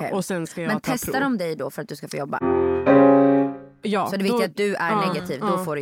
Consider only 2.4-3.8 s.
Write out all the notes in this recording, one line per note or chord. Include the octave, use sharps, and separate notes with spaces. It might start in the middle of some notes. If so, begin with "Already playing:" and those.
Already playing: F2 C3 F3
C#3 G3 C#4 G4 C5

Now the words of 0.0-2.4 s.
Okej. Och sen ska jag Men ta testar prov. de dig då för att du ska få jobba?